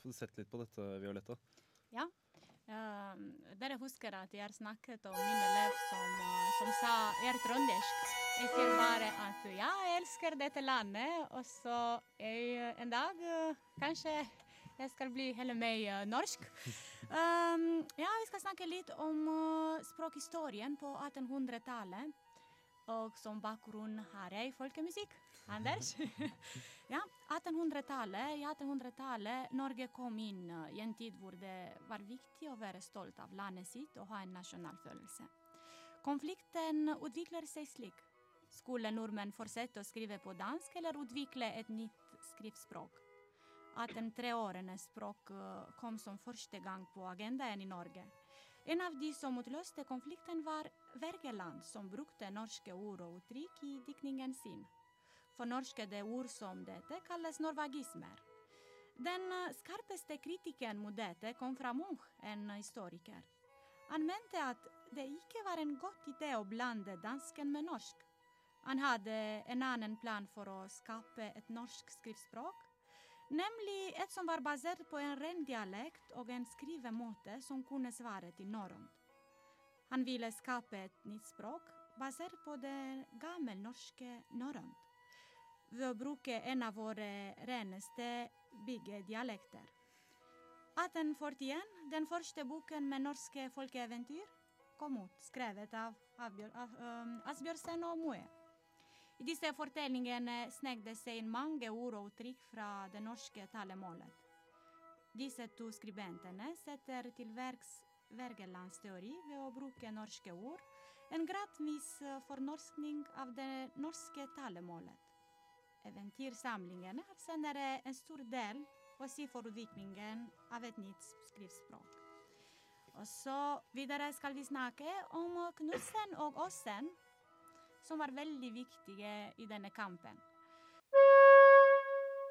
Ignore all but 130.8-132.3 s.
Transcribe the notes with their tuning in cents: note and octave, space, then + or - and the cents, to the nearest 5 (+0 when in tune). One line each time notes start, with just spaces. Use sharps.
C#5 -15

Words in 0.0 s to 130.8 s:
sett litt på dette, Violetta. Ja. Um, dere husker at jeg har snakket om min elev som, uh, som sa jeg er trøndersk. Jeg sier bare at ja, jeg elsker dette landet, og så jeg, en dag uh, kanskje jeg skal bli heller uh, norsk. Um, ja, vi skal snakke litt om uh, språkhistorien på 1800-tallet. Og som bakgrunn har jeg folkemusikk. Anders? ja, 1800-tallet. I 1800-tallet Norge kom inn uh, i en tid hvor det var viktig å være stolt av landet sitt og ha en nasjonal følelse. Konflikten utvikler seg slik. Skulle nordmenn fortsette å skrive på dansk eller utvikle et nytt skriftspråk? 1803-årenes språk uh, kom som første gang på agendaen i Norge. En av de som utløste konflikten, var Wergeland, som brukte norske ord og uttrykk i diktningen sin. Fornorskede ord som dette kalles norvagismer. Den uh, skarpeste kritikeren mot dette kom fra Munch, en historiker. Han mente at det ikke var en god idé å blande dansken med norsk. Han hadde en annen plan for å skape et norsk skriftspråk, nemlig et som var basert på en ren dialekt og en skrivemåte som kunne svare til norrønt. Han ville skape et nytt språk basert på det gammelnorske norrønt, ved å bruke en av våre reneste byggedialekter. 1841, den første boken med norske folkeeventyr, kom ut, skrevet av av, Asbjørnsen og Moe. I disse fortellingene snek det seg inn mange ord og uttrykk fra det norske talemålet. Disse to skribentene setter til verks Wergelands teori ved å bruke norske ord, en gradvis eh, fornorskning av det norske talemålet. Eventyrsamlingene har senere en stor del å si for utviklingen av et nytt skriftspråk. Og så videre skal vi snakke om Knutsen og Åsen, som var veldig viktige i denne kampen.